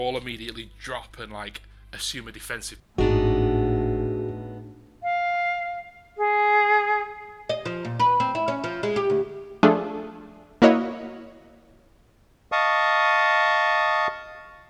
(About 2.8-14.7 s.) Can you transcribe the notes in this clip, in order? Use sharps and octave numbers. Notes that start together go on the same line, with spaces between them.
G#1 A2 B3 D4 D#4 F#4 G#4
F5
G#4
D#5
F3
A#2
B4
C4
E4
C#4
F3
G#3
G4
D2
F3 A3 D4 F4 G#4 A4
A#3 E4 F#4 C#5 D#5
D#5 F5 A5 C#6 D#6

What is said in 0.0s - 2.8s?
all immediately drop and like assume a defensive